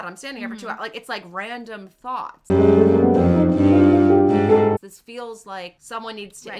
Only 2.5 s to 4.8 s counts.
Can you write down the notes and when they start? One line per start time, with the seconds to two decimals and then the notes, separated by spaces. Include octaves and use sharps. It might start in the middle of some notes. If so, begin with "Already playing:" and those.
Already playing: F#2 G3
2.58 G#3
2.77 A3
2.91 A#3
3.03 B3
3.16 F2 C4
3.35 D#4
3.54 G2
3.72 F4
3.92 F4
4.10 G4
4.29 G#2
4.49 A4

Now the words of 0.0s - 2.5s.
I'm standing here for two mm-hmm. hours like it's like random thoughts.